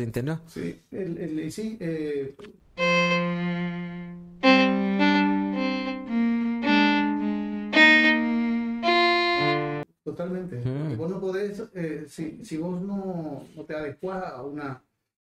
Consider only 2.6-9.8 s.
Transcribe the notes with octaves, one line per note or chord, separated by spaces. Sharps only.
F3 C5
G3 C4
D4
C4
A#3
G#3 D4
G#3
A#3 D#4
F4
D3